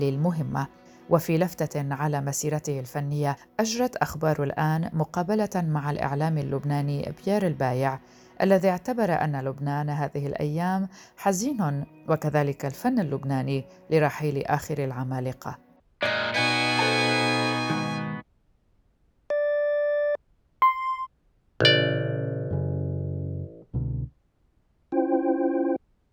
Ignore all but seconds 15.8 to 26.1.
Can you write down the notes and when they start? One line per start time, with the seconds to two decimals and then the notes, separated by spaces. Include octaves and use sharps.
16.03 A#2 G#3 D5 D#5
16.34 B2 B3 D#4 F#4 G#5
16.79 A4 C5 A5
17.70 G#2 D#3
19.30 D5
20.62 C6
21.60 A1 A#2 C#3 D5
22.51 F#2 C#3
23.74 C2 B2 D3
24.92 C#4 E4 F4 C5 G5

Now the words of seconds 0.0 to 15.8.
المهمة. وفي لفتة على مسيرته الفنية أجرت أخبار الآن مقابلة مع الإعلام اللبناني بيير البايع الذي اعتبر أن لبنان هذه الأيام حزين وكذلك الفن اللبناني لرحيل آخر العمالقة.